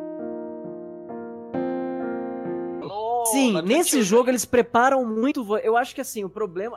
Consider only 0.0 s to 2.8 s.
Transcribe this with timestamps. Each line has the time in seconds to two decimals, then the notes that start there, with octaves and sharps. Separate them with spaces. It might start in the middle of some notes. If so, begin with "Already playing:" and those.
Already playing: F3 D#4
0.19 A#3 F4
0.64 F3
1.09 A#3 F4
1.54 F3 C4
2.00 A#3 F4
2.45 F3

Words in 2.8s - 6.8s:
só no. Sim, nesse jogo eles preparam muito. Eu acho que assim, o problema.